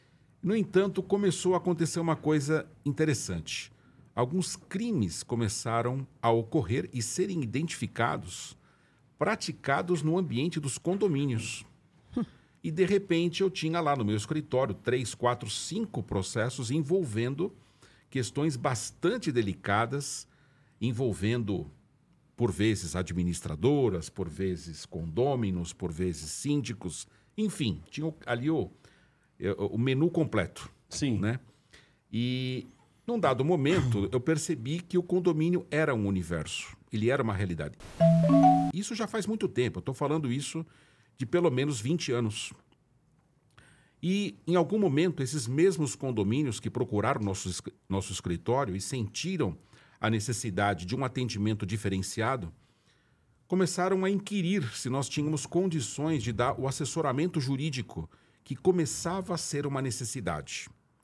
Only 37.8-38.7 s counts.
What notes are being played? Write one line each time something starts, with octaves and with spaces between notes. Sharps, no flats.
E3 E5
D5
C#4 E5
F#5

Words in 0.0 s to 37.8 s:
No entanto, começou a acontecer uma coisa interessante. Alguns crimes começaram a ocorrer e serem identificados, praticados no ambiente dos condomínios. E de repente eu tinha lá no meu escritório três, quatro, cinco processos envolvendo questões bastante delicadas, envolvendo por vezes administradoras, por vezes condôminos, por vezes síndicos, enfim, tinha ali o, o menu completo. Sim. Né? E num dado momento eu percebi que o condomínio era um universo, ele era uma realidade.